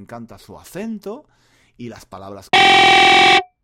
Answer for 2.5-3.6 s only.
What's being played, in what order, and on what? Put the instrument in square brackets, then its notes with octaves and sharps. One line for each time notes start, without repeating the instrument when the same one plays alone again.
[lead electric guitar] F#4 G4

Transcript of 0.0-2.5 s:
encanta su acento, y las palabras